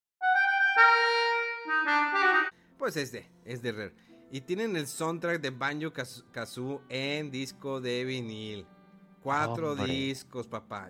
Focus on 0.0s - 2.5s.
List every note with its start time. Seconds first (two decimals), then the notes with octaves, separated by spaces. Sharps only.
0.22 F#5
0.35 G5
0.46 G5
0.59 G5
0.77 A#4
1.68 D#4
1.86 D4
2.14 G4
2.22 F#4
2.33 D#4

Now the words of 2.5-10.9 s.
pues es de, es de Rare. Y tienen el soundtrack de Banjo Kazoo en disco de vinil. Cuatro discos, papá.